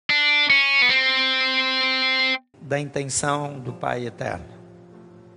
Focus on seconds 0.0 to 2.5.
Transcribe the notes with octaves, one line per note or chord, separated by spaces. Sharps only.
D4
C#4
B3
C4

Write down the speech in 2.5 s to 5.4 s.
da intenção do Pai eterno.